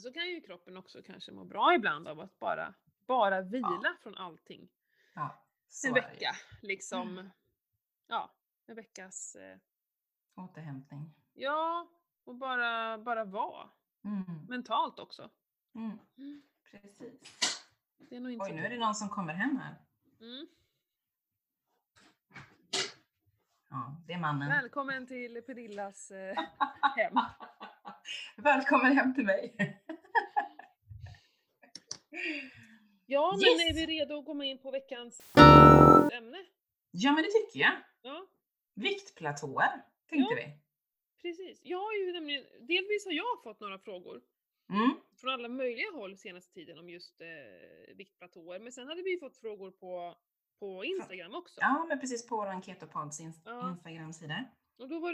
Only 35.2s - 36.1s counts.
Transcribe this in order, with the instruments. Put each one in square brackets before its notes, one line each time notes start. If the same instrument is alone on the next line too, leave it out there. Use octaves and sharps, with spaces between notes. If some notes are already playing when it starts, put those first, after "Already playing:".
[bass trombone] F1 [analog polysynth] D2 D3 A#3 [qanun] D4 A#5 [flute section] E6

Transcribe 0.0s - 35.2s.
så kan ju kroppen också kanske må bra ibland av att bara, bara vila från allting. Ja, En det vecka liksom. Ja, en veckas, eh, Återhämtning. ja, och bara, bara vara. Mm. Mentalt också. Mm. Mm. Precis. Det är nog inte Oj, nu är det någon som kommer hem här. Mm. Ja, det är mannen. Välkommen till Pernillas eh, hem. Välkommen hem till mig. Ja, men Yes. är vi redo att komma in på veckans